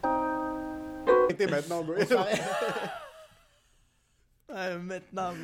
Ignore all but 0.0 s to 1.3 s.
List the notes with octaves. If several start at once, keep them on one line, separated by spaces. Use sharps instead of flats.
C4 D#4 G5
F#4 B4 C5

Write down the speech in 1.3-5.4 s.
arrêter maintenant, bro. Ouais, maintenant.